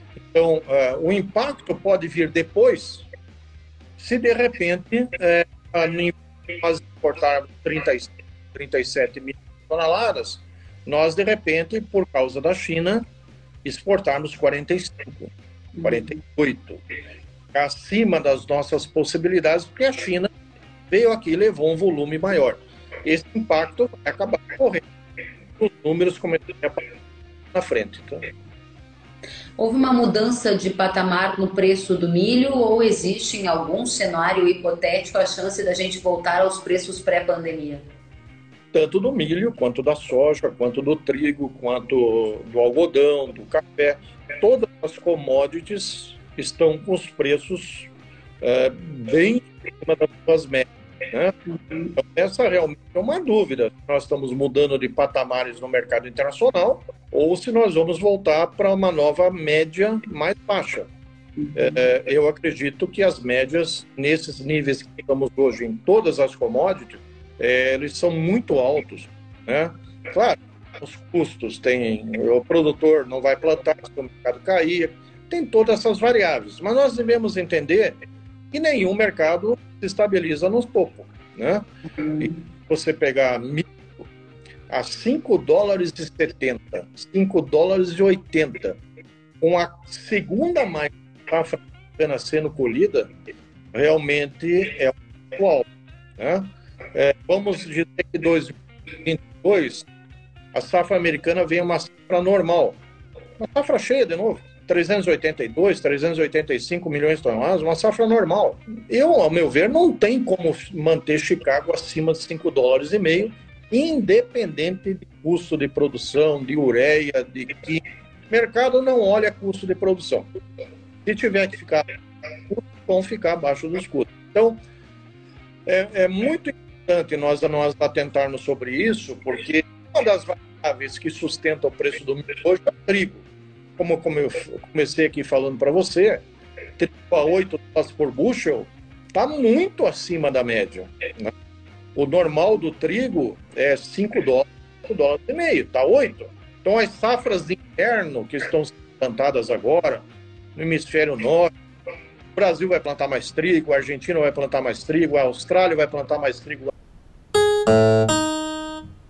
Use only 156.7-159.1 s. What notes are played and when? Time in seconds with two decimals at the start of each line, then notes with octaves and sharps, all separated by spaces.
157.35 G#4
157.67 A2
158.09 D#4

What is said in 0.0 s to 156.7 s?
Então, uh, o impacto pode vir depois, se de repente é, nós exportarmos 37 mil toneladas, nós de repente, por causa da China, exportarmos 45, 48, acima das nossas possibilidades, porque a China veio aqui e levou um volume maior. Esse impacto vai acabar correndo. Os números começam a na frente. Então. Houve uma mudança de patamar no preço do milho ou existe em algum cenário hipotético a chance da gente voltar aos preços pré-pandemia? Tanto do milho, quanto da soja, quanto do trigo, quanto do algodão, do café. Todas as commodities estão com os preços é, bem em cima das suas médias. Né? Então, essa realmente é uma dúvida. Nós estamos mudando de patamares no mercado internacional ou se nós vamos voltar para uma nova média mais baixa. É, eu acredito que as médias, nesses níveis que estamos hoje em todas as commodities, é, eles são muito altos. Né? Claro, os custos tem, o produtor não vai plantar se o mercado cair, tem todas essas variáveis. Mas nós devemos entender que nenhum mercado se estabiliza nos topos. Né? E você pegar milho a 5 dólares e 70, 5 dólares e 80, com a segunda mais safra sendo colhida, realmente é alto. Né? É, vamos dizer que 2022 a safra americana vem uma safra normal, uma safra cheia de novo, 382, 385 milhões de toneladas, uma safra normal. Eu, ao meu ver, não tem como manter Chicago acima de 5 dólares e meio, independente de custo de produção, de ureia, de. O mercado não olha custo de produção. Se tiver que ficar, vão ficar abaixo dos custos. Então, é, é muito importante nós, nós atentarmos sobre isso, porque uma das variáveis que sustenta o preço do milho hoje é o trigo como, como eu comecei aqui falando para você, 38 dólares por bushel está muito acima da média. Né? O normal do trigo é 5 dólares, 5 dólares e meio, está 8. Então as safras de inverno que estão sendo plantadas agora no hemisfério norte, o Brasil vai plantar mais trigo, a Argentina vai plantar mais trigo, a Austrália vai plantar mais trigo